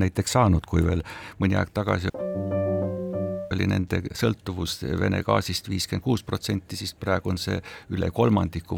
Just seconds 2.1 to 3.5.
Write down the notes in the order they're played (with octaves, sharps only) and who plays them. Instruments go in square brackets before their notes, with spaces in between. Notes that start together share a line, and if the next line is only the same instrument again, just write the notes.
[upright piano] C5
F#3 D5
G2
G2 D5
F#3
F#3 C5
F#3
G2 D5